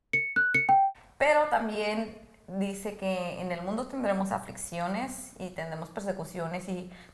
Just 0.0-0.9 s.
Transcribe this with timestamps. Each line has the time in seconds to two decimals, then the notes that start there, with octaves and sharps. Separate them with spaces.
0.13 C#7
0.36 F#6
0.54 C#7
0.69 G5